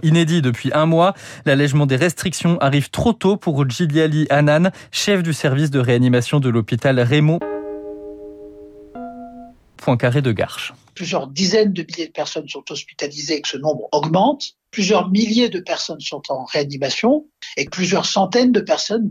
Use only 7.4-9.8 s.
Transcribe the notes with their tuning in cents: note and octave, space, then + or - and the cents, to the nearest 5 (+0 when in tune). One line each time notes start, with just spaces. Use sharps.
D#4 -40 G#4 +0 D5 +35
B3 +0 F5 -15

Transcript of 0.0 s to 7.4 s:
inédit depuis un mois. L'allègement des restrictions arrive trop tôt pour Giliali Hanan, chef du service de réanimation de l'hôpital Raymond